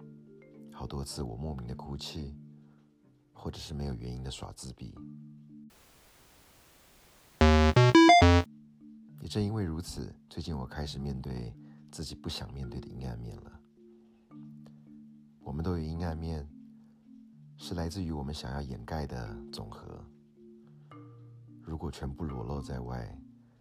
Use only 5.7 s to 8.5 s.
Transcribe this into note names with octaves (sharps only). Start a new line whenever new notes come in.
D#2
B2
E4
F5
F2